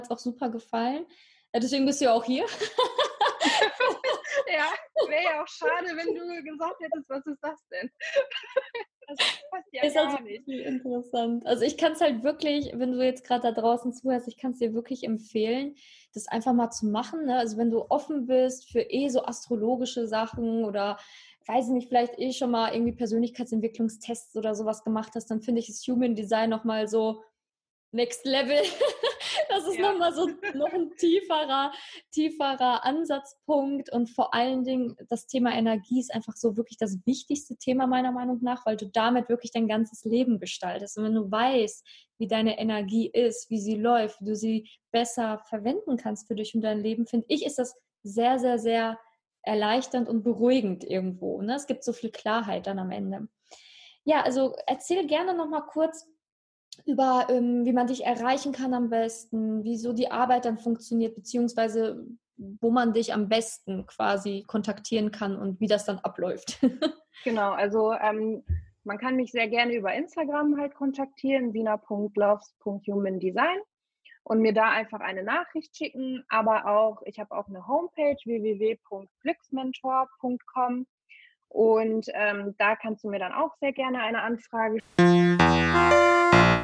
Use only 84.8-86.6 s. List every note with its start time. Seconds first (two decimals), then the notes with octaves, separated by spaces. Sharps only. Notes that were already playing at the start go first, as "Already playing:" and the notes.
84.99 F3
85.39 E2
85.73 F4
85.91 D5
86.32 A#1